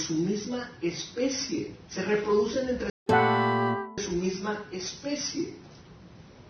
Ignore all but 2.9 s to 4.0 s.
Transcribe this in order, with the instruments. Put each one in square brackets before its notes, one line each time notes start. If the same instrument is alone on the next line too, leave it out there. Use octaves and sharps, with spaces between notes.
[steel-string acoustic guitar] A#2 [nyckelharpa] A3 B5 [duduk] G4 [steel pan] A4 F#5